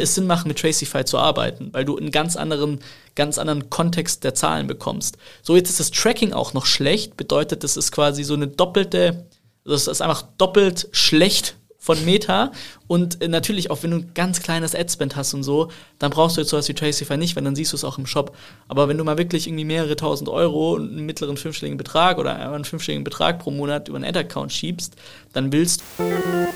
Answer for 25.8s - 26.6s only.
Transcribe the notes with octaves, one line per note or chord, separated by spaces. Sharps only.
F3 A4
G4
F#4
F3
F4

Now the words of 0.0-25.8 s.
es Sinn machen, mit Tracify zu arbeiten, weil du einen ganz anderen, ganz anderen Kontext der Zahlen bekommst. So, jetzt ist das Tracking auch noch schlecht, bedeutet, das ist quasi so eine doppelte, das ist einfach doppelt schlecht von Meta. Und äh, natürlich auch, wenn du ein ganz kleines Adspend hast und so, dann brauchst du jetzt sowas wie Tracify nicht, weil dann siehst du es auch im Shop. Aber wenn du mal wirklich irgendwie mehrere tausend Euro und einen mittleren fünfstelligen Betrag oder einen fünfstelligen Betrag pro Monat über einen Ad-Account schiebst, dann willst